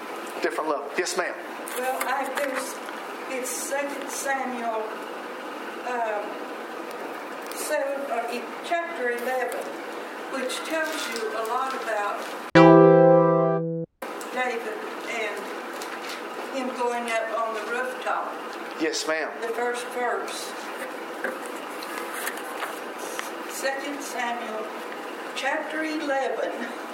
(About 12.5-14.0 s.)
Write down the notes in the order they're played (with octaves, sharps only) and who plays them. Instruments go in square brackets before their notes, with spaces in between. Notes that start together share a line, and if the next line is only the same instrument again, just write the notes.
[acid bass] E3 [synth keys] E4 G4 [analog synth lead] C5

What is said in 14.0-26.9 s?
David and him going up on the rooftop. Yes, ma'am. The first verse. Second Samuel, chapter eleven,